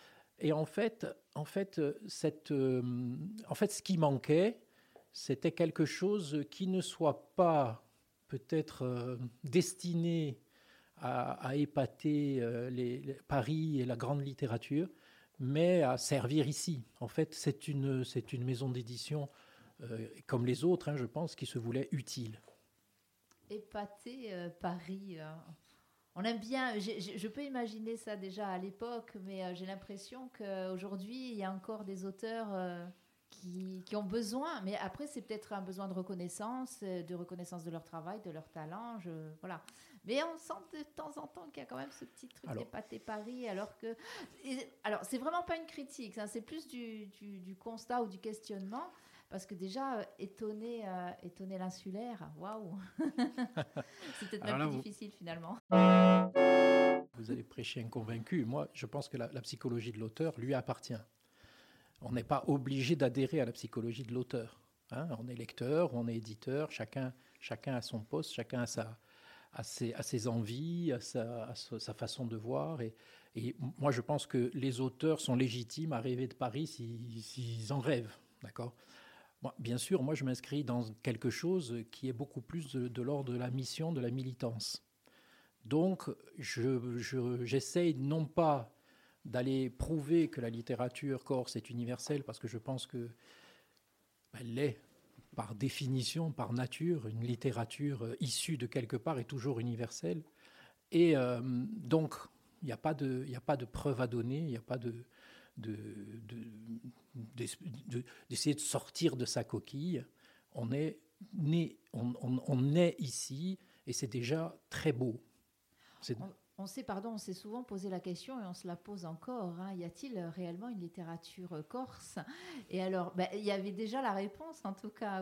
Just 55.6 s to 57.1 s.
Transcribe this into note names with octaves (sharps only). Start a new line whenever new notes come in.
A2 E3 F#3
D3 F#3 C4 F4 C#5